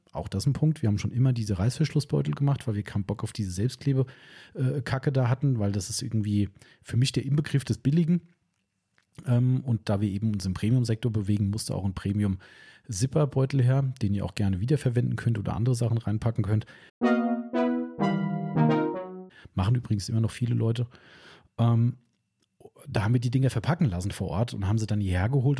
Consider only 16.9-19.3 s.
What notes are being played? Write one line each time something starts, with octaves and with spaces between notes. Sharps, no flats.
A#3 B3 F#4 D#5 F5
B3 E4 B4
D#3 E3 G3 F5 B5
C3 D#3 A#3
C4 D#4 F4 A#4
F#3